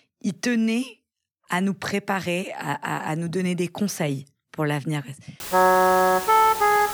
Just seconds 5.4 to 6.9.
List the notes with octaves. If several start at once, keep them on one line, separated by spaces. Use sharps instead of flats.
F#3
A4
G#4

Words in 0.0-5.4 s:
Il tenait à nous préparer, à, à, nous donner des conseils pour l'avenir.